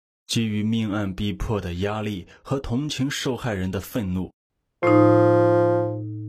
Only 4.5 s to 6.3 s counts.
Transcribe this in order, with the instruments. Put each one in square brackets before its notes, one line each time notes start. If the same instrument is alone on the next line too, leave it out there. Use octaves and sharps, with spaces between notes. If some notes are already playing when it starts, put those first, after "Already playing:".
[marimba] A2 D#4 [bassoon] F3